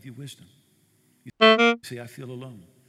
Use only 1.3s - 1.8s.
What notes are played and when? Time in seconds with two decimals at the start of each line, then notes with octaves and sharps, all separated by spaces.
1.41 A3
1.58 A#3